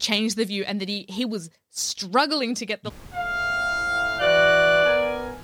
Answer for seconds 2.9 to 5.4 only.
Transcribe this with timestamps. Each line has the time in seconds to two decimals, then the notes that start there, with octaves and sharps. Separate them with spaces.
3.14 A2 F5
4.20 E3 F#4 D5 F#6
4.84 B3 A#4 G#5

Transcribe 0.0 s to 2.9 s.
changed the view and that he he was struggling to get the